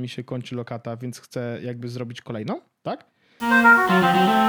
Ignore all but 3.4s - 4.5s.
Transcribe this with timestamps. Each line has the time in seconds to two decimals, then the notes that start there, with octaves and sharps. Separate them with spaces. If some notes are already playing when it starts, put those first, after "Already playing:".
Already playing: A#3
3.51 C5
3.64 A#4
3.77 F#4
3.89 F#3 F4
4.02 F3 C4
4.15 F#3 C4
4.27 A3 C4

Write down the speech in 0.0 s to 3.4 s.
mi się kończy lokata, więc chcę jakby zrobić kolejną, tak?